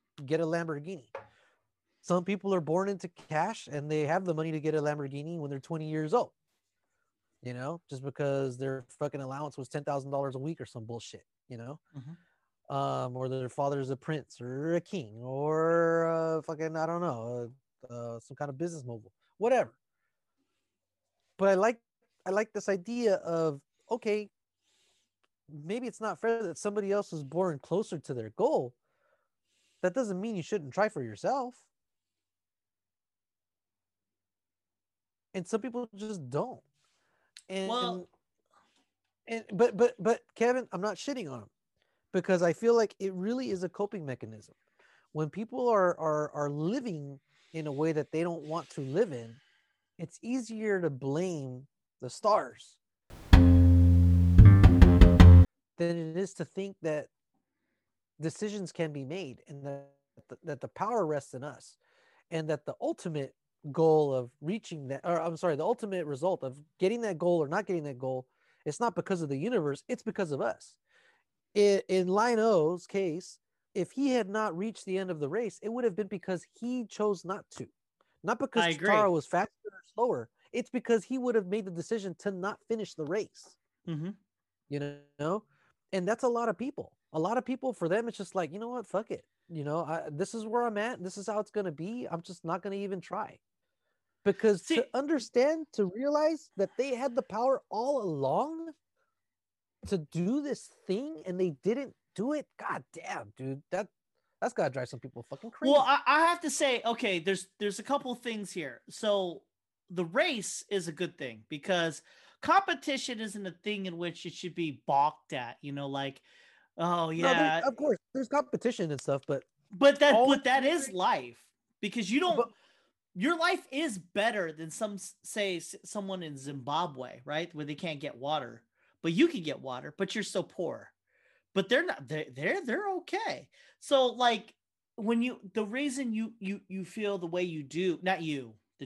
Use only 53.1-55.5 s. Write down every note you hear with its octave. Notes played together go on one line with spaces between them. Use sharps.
F2
A2
G2
F2
F2
F2
F2